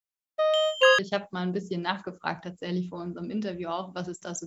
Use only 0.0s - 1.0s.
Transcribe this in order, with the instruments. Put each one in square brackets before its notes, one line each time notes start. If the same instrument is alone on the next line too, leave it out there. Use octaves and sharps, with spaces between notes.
[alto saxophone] D#5
[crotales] G7
[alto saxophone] C5 [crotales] D#6 G#6 F7